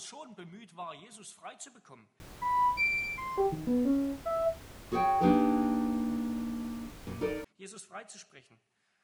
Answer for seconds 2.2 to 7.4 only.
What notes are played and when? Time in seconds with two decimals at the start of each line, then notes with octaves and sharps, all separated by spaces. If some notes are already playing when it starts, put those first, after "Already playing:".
2.42 B5
2.77 D7
3.18 C6
3.38 G4
3.52 D#3
3.67 B3
3.85 C#4
4.25 E5
4.92 F#4 G#4 C#5 F5 G5
5.21 A#3 D4 D#4 G4 G#4 B4
7.07 A#2
7.21 D#4 A4 A#4 D5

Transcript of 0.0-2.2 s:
schon bemüht war, Jesus freizubekommen,